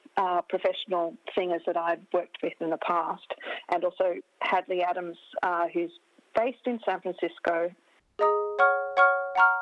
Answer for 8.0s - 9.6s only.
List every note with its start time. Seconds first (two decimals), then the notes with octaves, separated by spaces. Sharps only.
8.19 G#4 D#5 A#5 D#6
8.59 C#5 F#5 C#6 F6
8.97 C#5 F#5 C#6 F6
9.35 F#5 A#5 C#6 F6